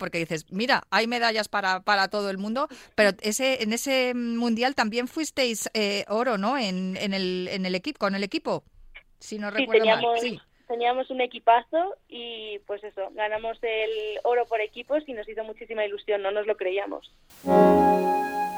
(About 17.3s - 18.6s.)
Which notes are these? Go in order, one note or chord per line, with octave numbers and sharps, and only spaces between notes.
E2 F#3 G#3 C#4
G#5